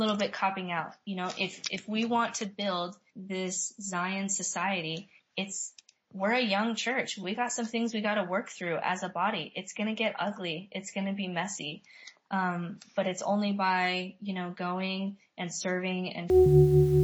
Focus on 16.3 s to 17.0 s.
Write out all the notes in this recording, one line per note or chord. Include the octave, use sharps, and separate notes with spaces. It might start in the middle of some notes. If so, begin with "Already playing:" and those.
Already playing: D#2 F#4
D3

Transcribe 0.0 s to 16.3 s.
little bit copping out. You know, if, if we want to build this Zion society, it's, we're a young church. We got some things we got to work through as a body. It's going to get ugly. It's going to be messy. Um, but it's only by, you know, going and serving and